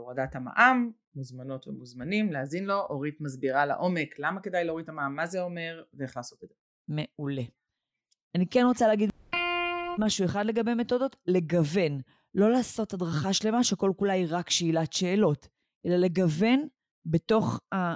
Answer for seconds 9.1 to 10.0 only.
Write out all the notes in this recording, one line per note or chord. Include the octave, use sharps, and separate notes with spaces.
F4